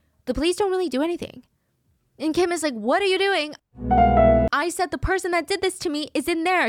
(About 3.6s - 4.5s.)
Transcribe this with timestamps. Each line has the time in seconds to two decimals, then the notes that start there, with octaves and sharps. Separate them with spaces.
3.78 C2 B2 G#3 B3
3.91 F#5
3.98 F5
4.17 E5